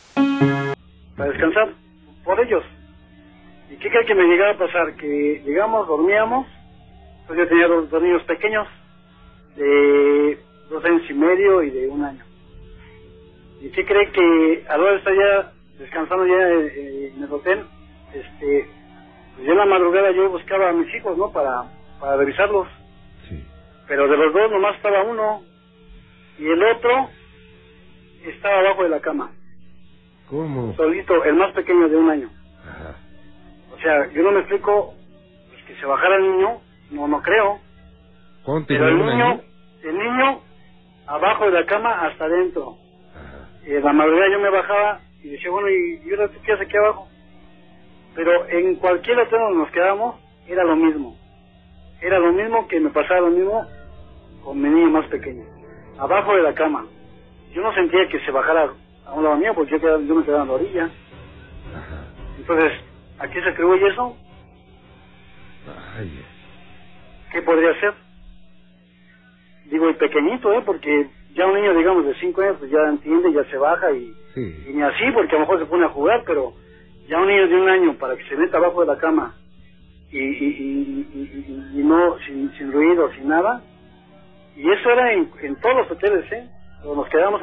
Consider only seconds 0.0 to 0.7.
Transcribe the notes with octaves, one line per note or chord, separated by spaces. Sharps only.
C#4
C#3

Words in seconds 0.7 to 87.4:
para descansar por ellos. ¿Y qué cree que me llegaba a pasar? Que llegamos, dormíamos, pues yo tenía dos, dos niños pequeños, de dos años y medio y de un año. ¿Y qué cree que a la hora de estar ya descansando ya eh, en el hotel, este, pues ya en la madrugada yo buscaba a mis hijos, ¿no? Para, para revisarlos. Sí. Pero de los dos nomás estaba uno y el otro estaba abajo de la cama, ¿Cómo? solito, el más pequeño de un año. Ajá. O sea, yo no me explico pues, que se bajara el niño, no, no creo. ¿Cuánto Pero el niño, año? el niño abajo de la cama hasta adentro. En la madrugada yo me bajaba y decía, bueno, ¿y, y ahora tú qué haces aquí abajo? Pero en cualquier hotel donde nos quedamos, era lo mismo. Era lo mismo que me pasaba lo mismo con mi niño más pequeño. Abajo de la cama. Yo no sentía que se bajara a un lado mío porque yo, quedaba- yo me quedaba en la orilla. Entonces, ¿a qué se atribuye eso? Ay. ¿Qué podría ser? Digo, y pequeñito, ¿eh? Porque ya un niño, digamos, de 5 años, pues ya entiende, ya se baja y, ni así, porque a lo mejor se pone a jugar, pero ya un niño de un año para que se meta abajo de la cama y, y, y, y- no, sin, sin ruido, sin nada. Y eso era en, en todos los hoteles, ¿eh? Cuando nos quedábamos